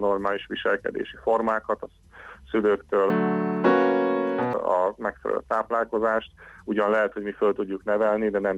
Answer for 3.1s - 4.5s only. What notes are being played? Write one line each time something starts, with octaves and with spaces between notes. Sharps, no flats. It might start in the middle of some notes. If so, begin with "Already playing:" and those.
Already playing: D3 F#3 A3
A#3 C#4 F#4 B4
B2